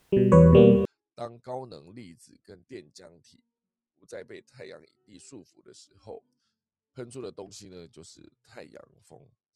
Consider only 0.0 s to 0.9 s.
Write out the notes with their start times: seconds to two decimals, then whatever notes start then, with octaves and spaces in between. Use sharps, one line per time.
0.12 B2 G3
0.32 E2 B4 C#5
0.52 B2 G3 A#3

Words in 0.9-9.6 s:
当高能粒子跟电浆体不再被太阳引力束缚的时候，喷出的东西呢，就是太阳风。